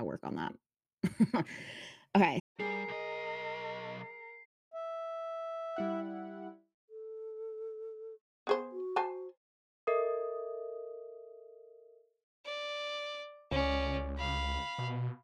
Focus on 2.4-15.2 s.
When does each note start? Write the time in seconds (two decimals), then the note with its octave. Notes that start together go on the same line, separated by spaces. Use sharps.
2.60 G3 G#4 A#4 C7
2.88 B1 D#5
4.74 E5
5.76 G3 E4 F#5
6.90 A4
8.47 B3 G#4 C5
8.72 F#4
8.96 C5 G#5 A5
9.87 A4 A#4 D#5 E5 D#6
12.45 D5
13.51 C#2 C#4 D5
14.18 F5 B5
14.78 B2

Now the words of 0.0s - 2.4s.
work on that. okay,